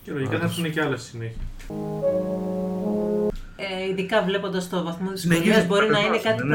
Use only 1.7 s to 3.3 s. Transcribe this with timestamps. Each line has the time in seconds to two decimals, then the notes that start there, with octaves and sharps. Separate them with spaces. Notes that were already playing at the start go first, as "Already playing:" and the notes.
Already playing: G#2 D#3 G#3
2.02 G#2 F#3 C#5
2.43 C#5
2.82 G#2 F3 G#3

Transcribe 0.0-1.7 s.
Και λογικά θα έρθουν και άλλες στη συνέχεια.